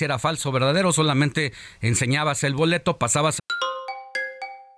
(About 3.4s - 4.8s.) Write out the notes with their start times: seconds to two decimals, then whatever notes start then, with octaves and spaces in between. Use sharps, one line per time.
3.50 F6
3.62 C5 C6 D#6
3.88 G5
4.15 C5 G#6 C7
4.42 G5